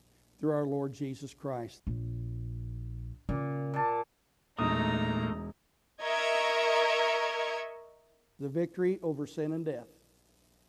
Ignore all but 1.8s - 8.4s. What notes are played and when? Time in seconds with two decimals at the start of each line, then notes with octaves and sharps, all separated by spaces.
1.87 A#1
3.29 A#2 C#3
3.74 A#2 A5
4.59 E1 A#2 A3 D#4 A#5 D#6
6.03 A#4 D#5 E5 C#6 G#6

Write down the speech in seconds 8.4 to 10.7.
The victory over sin and death.